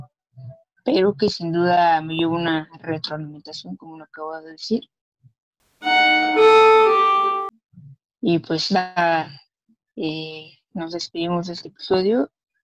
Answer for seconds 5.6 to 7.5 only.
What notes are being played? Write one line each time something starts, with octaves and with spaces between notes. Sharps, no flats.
D#4 F#5
A4 D#6
G4